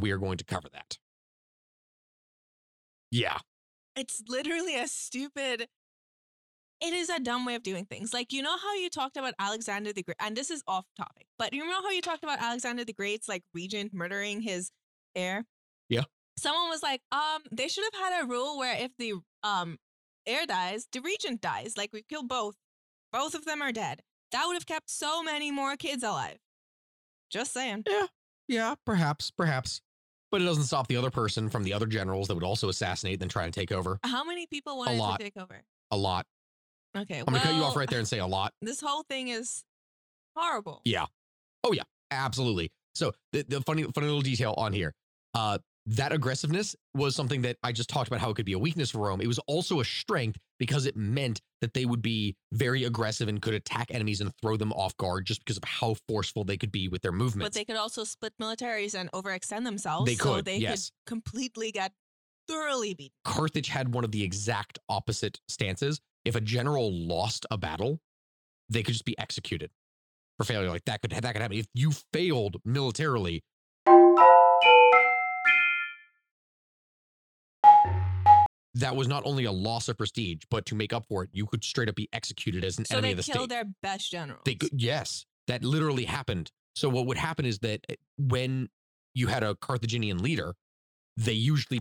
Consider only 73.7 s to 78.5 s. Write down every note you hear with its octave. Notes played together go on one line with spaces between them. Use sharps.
F4 D#5 G5 C6
C5 F5 A5 B5 E6
B4 A5 D7 D#7 F#7
F#5 E6 C7
F6 A6 C7 D7 D#7 G7
G#5
F#2
G#5